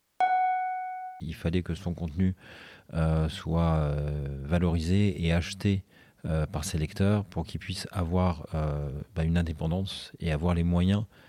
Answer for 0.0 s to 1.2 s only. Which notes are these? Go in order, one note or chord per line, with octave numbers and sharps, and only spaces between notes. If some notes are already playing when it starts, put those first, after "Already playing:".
F#5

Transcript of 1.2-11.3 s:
Il fallait que son contenu soit valorisé et acheté par ses lecteurs pour qu'ils puissent avoir bah, une indépendance et avoir les moyens